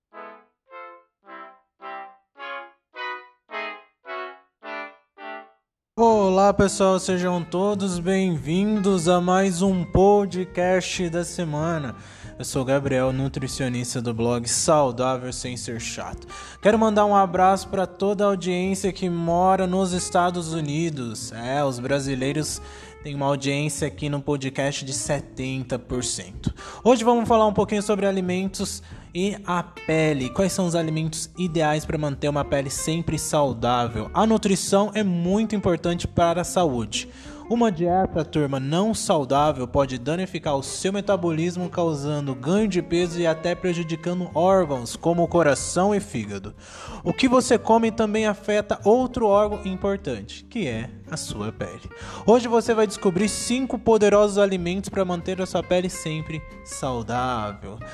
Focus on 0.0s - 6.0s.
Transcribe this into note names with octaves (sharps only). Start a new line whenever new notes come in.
G#3 B3 E4 A4
F4 A4 C5
G3 C4 E4
G3 C4 E4 G4
C#4 F4 G#4 C#5
D#4 F#4 B4 D#5
A3 C4 D#4 G#4
C#4 F#4 B4 E5
A3 D4 G4 B4
A3 D4 G4